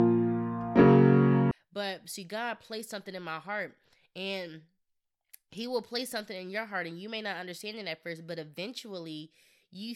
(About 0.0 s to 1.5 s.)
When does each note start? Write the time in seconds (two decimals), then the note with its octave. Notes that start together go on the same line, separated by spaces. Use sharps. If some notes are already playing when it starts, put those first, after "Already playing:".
Already playing: A#2 F3 A#3 F4
0.76 C#3 F#3 A#3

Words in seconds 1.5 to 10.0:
But see God placed something in my heart and he will place something in your heart and you may not understand it at first, but eventually you